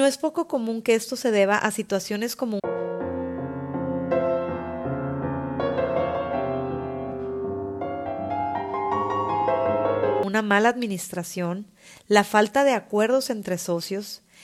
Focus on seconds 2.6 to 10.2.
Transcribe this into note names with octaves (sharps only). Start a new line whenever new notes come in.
F3 A#4 C#5
F2
C#3
F2
F3 C5 E5
E2
C#3
E2
F3 A#4 C#5
C5 E5
E2 C#5 F5
C#5 F5
C3 E5 G5
E2
G3
G2
E3 C#5 F5
E5 G5
G2
F5 G#5
G3 G5 A#5
G#5 C6
G#2 A#5 C#6
A#5 C#6
E3 G#5 C6
C5 E5
G#2 C5 E5
A#4 C#5
G3 G#4 C5